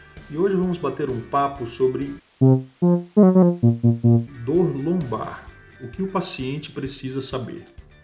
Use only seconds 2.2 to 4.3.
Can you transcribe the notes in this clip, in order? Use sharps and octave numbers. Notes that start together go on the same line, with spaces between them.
C3
F3
G#3
F#3
F#3
F3
A#2
A#2
A#2